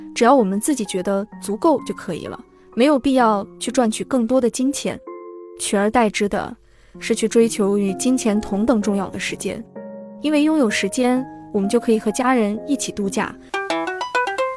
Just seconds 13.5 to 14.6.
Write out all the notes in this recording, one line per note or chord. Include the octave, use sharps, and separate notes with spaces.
G4
E3
F#4
B5
B4
G4
C5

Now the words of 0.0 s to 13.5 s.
只要我们自己觉得足够就可以了，没有必要去赚取更多的金钱。取而代之的是去追求与金钱同等重要的时间，因为拥有时间。我们就可以和家人一起度假，